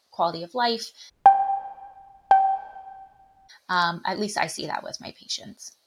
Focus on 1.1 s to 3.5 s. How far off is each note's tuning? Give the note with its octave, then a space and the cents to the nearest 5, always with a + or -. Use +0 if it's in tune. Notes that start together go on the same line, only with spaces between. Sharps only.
G5 +0
G5 -20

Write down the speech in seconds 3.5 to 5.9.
Um, at least I see that with my patients.